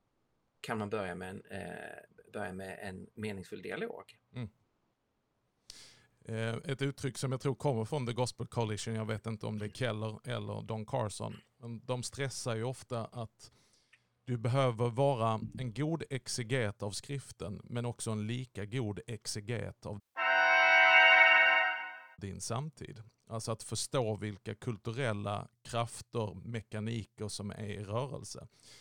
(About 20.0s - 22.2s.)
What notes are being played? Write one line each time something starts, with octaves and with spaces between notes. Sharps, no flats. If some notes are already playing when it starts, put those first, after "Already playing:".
C4 E4 C5 F#5 A#5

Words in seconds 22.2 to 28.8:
din samtid. Alltså att förstå vilka kulturella krafter, mekaniker som är i rörelse.